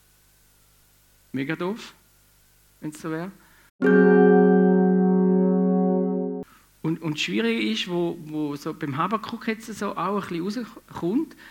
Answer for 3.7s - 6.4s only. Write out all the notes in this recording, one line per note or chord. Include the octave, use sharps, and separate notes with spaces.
F#3 C4 G#4 G6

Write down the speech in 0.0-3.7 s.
Mega doof, wenn es so wäre.